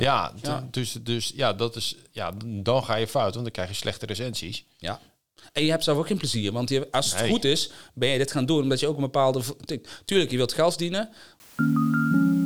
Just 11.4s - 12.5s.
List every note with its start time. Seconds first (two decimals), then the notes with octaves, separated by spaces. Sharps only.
11.59 D#3 A#3 C#4 F6
11.76 D#6
11.94 F6
12.11 F3 G#3 C#4